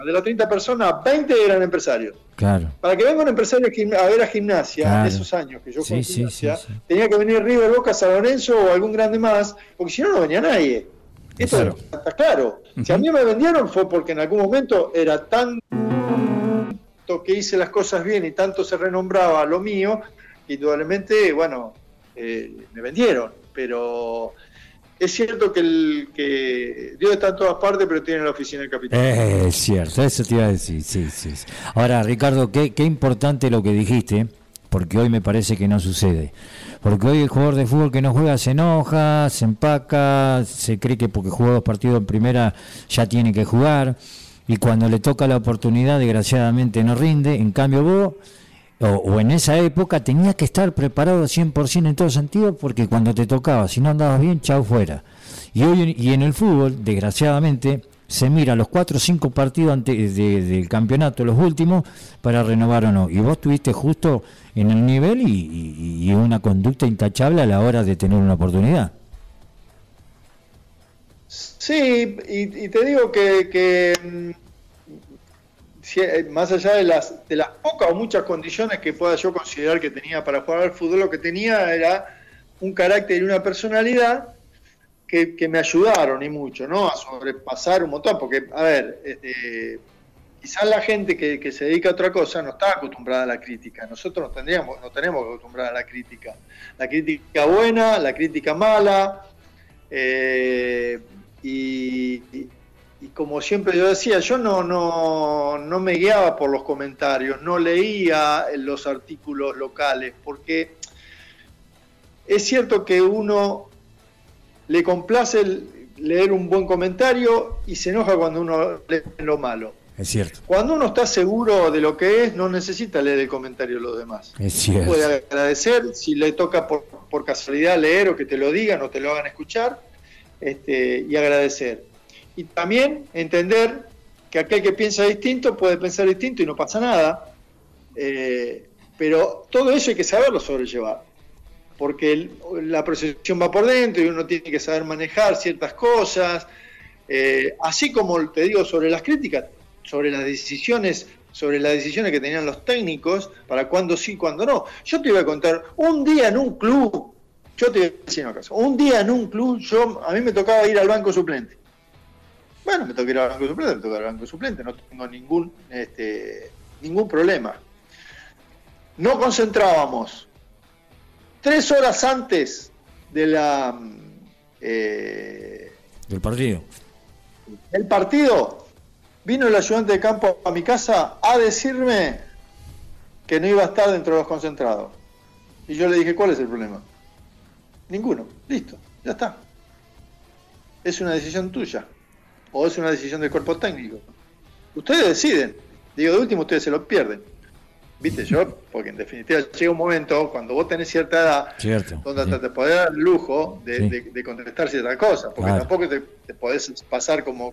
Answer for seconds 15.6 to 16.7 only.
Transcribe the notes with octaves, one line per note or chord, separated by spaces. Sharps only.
B2 A3
B2 C4
B3
C3 A#3
A3
G#3
A3